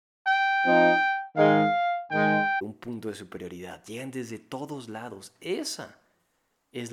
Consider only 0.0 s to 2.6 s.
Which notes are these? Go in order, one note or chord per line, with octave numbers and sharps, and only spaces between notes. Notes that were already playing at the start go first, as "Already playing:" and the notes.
G5
F3 C4 D#4
G#2 D#3 G#3 F5
G#2 D#3 G#3 G5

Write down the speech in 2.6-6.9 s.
un punto de superioridad, llegan desde todos lados. Esa es